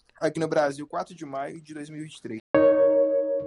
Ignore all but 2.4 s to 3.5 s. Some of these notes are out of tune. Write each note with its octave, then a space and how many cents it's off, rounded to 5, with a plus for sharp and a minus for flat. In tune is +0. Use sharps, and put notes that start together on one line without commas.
D#4 +0 A#4 +0 C#5 +0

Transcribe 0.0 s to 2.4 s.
Aqui no Brasil, 4 de maio de 2023.